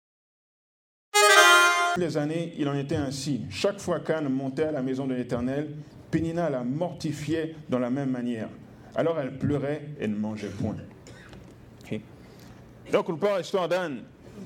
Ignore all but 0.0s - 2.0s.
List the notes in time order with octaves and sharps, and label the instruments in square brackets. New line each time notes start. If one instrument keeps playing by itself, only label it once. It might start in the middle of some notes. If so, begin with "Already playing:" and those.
[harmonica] G#4
D#5
G4
F4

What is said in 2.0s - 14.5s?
les années, il en était ainsi. Chaque fois qu'Anne montait à la maison de l'Éternel, Pénina la mortifiait dans la même manière. Alors elle pleurait et ne mangeait point. Donc, on parle l'histoire d'Anne.